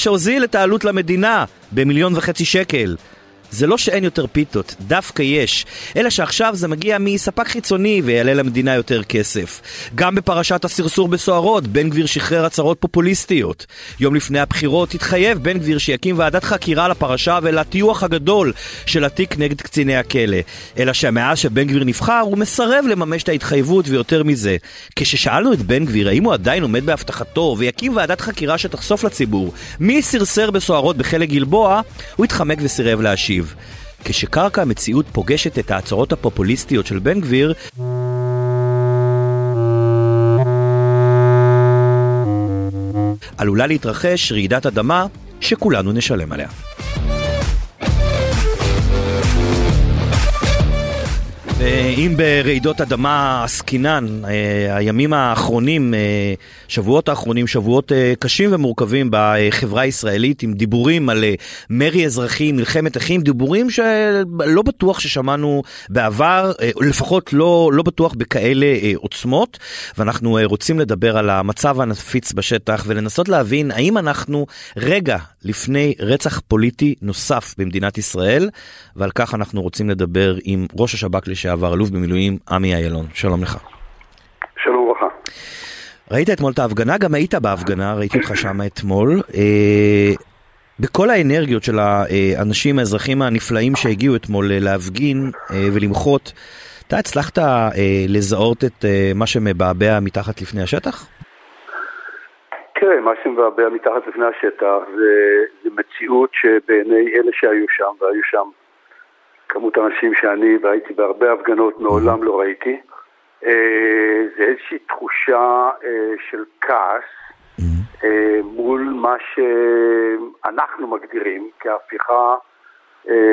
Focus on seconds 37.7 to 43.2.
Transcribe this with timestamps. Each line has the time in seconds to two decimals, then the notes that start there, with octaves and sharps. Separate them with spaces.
37.75 B2
39.54 A#2
40.38 C3
40.44 B2
42.25 G#2
42.47 G2
42.70 G2
42.93 G#2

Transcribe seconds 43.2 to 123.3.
עלולה להתרחש רעידת אדמה שכולנו נשלם עליה. ואם ברעידות אדמה עסקינן, אה, הימים האחרונים, אה, שבועות האחרונים, שבועות אה, קשים ומורכבים בחברה הישראלית, עם דיבורים על מרי אזרחי, מלחמת אחים, דיבורים שלא בטוח ששמענו בעבר, לפחות לא, לא בטוח בכאלה עוצמות, ואנחנו רוצים לדבר על המצב הנפיץ בשטח ולנסות להבין האם אנחנו רגע לפני רצח פוליטי נוסף במדינת ישראל, ועל כך אנחנו רוצים לדבר עם ראש השב"כ לשעבר. אלוף במילואים עמי אילון. שלום לך. שלום וברכה. ראית אתמול את ההפגנה? גם היית בהפגנה, ראיתי אותך שם אתמול. אה, בכל האנרגיות של האנשים, האזרחים הנפלאים שהגיעו אתמול אה, להפגין אה, ולמחות, אתה הצלחת לזהות את מה שמבעבע מתחת לפני השטח? תראה, מה שמבעבע מתחת לפני השטח זה, זה מציאות שבעיני אלה שהיו שם, והיו שם כמות אנשים שאני, והייתי בהרבה הפגנות, מעולם לא ראיתי, אה, זה איזושהי תחושה אה, של כעס אה, מול מה שאנחנו מגדירים כהפיכה